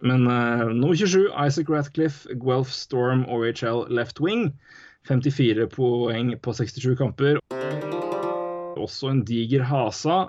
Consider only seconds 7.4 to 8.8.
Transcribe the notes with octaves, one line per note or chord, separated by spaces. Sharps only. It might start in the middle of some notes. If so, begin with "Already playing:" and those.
C3
D3
D#3
G3
F3
G#3
G3
F3